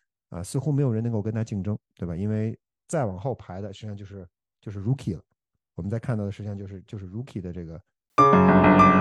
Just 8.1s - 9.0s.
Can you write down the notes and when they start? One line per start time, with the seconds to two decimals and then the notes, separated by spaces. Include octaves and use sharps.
8.18 C#3 D6
8.33 F#2
8.48 G1
8.64 G1
8.79 D6